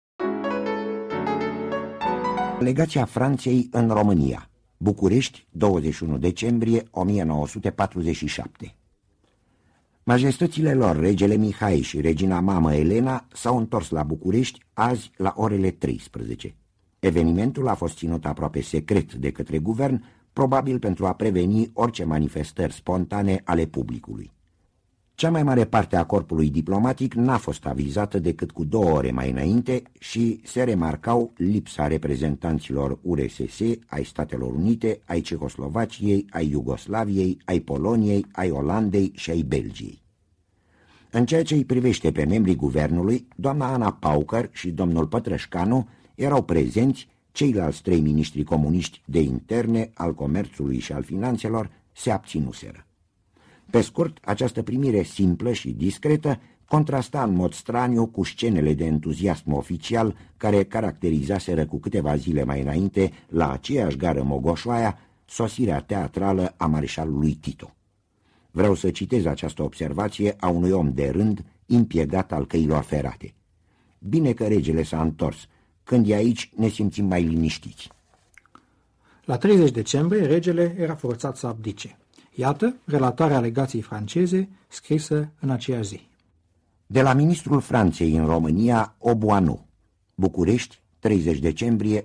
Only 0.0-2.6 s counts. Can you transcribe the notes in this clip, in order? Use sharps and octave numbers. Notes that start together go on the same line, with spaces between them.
G#2 G#3 C#4 E4 F#4
C#5
B4
A4
F#2 D3 F#3 A3 A4
G#4
A4
C#5
G#1 G#2 F#3 B3 A5
B5
F#5